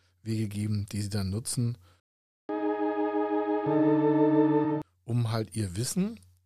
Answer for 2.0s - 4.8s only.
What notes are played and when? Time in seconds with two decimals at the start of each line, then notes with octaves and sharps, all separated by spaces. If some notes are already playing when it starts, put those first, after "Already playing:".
2.49 D#4 G#4
3.66 D3 D#4 A4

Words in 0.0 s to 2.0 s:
Wege geben, die Sie dann nutzen,